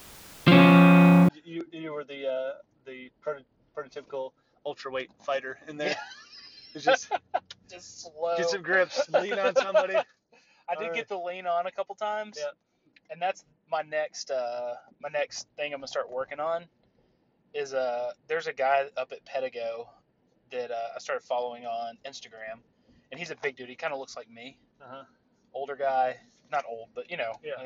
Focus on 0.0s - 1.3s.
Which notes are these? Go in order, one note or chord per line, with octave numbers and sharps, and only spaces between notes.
F3 C#4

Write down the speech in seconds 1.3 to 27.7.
you you were the uh, the proto- prototypical ultraweight fighter in there. It's just Just slow. get some grips, lean on somebody. I did Alright. get the lean on a couple times. Yeah. And that's my next uh my next thing I'm gonna start working on is uh there's a guy up at Pedigo that uh, I started following on Instagram, and he's a big dude. He kind of looks like me, Uh huh. older guy, not old, but you know, Yeah.